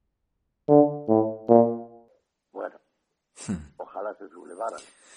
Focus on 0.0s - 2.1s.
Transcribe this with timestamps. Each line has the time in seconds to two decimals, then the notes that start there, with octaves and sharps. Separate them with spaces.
0.69 D3
1.08 A2
1.49 A#2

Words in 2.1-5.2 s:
bueno, hmm. ojalá se sublevaran.